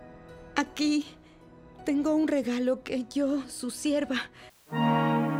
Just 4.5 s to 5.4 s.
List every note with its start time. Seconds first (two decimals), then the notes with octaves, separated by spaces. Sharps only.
4.74 D#3 A#3 C#4 A#5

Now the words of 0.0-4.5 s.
Aquí tengo un regalo que yo, su sierva,